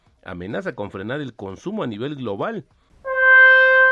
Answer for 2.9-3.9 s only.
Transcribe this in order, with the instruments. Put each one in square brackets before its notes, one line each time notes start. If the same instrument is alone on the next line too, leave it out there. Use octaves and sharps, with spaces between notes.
[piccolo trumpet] C5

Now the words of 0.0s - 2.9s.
amenaza con frenar el consumo a nivel global.